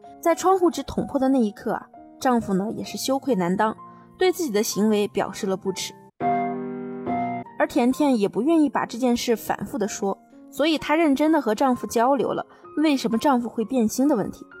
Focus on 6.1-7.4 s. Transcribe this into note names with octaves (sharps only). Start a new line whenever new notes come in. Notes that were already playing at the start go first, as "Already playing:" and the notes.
D#3 G3 B3 F5
B2 F#3 B3 F5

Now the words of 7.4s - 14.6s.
而甜甜也不愿意把这件事反复的说，所以她认真的和丈夫交流了为什么丈夫会变心的问题。